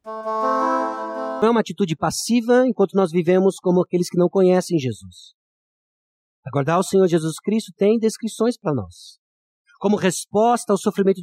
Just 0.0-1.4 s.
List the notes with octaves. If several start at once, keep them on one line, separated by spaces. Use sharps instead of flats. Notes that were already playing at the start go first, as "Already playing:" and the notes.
A3
A3
C4
E4
A3
A3
C4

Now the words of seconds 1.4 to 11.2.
é uma atitude passiva enquanto nós vivemos como aqueles que não conhecem Jesus. Aguardar o Senhor Jesus Cristo tem descrições para nós, como resposta ao sofrimento